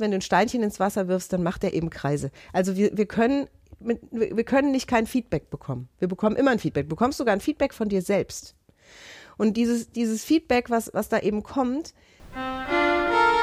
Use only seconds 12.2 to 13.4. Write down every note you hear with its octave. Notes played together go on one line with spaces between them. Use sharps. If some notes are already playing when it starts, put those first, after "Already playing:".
C4
D4 F4
A4 A#4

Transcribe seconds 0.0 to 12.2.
Wenn du ein Steinchen ins Wasser wirfst, dann macht er eben Kreise. Also wir, wir können, mit, wir können nicht kein Feedback bekommen. Wir bekommen immer ein Feedback. Du bekommst sogar ein Feedback von dir selbst. Und dieses, dieses Feedback, was, was da eben kommt,